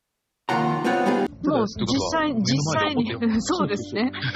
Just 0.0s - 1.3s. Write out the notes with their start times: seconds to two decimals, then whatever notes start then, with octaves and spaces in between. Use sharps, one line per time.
0.49 F2 D#3 A#3 F4 F#5 A#5
0.84 A3 B3 C4 F4 C#5 F#5
1.06 G3 B3 D#4 G#4 F5